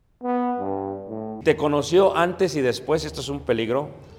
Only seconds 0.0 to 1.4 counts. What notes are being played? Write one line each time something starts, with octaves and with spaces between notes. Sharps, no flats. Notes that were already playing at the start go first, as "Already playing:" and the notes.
B3
G2
A2